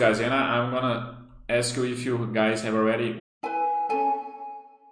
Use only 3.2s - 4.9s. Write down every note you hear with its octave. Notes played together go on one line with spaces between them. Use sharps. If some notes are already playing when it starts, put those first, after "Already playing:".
E4 B4 G#5
C#4 F#4 A4 G#5